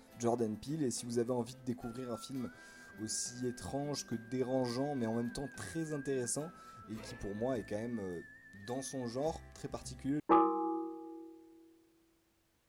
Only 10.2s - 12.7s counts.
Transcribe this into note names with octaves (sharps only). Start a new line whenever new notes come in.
E4 F#4 A#4 G#5 D6 D#6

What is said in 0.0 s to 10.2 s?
Jordan Peele et si vous avez envie de découvrir un film aussi étrange que dérangeant, mais en même temps très intéressant, et qui pour moi est quand même euh, dans son genre très particulier,